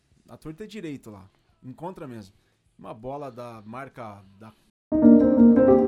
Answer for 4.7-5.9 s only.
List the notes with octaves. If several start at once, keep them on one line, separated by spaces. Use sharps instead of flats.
D#4
A#3 D4
C4
A#3
C4
G4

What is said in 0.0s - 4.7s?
à torta direito lá. Encontra mesmo. Uma bola da marca da,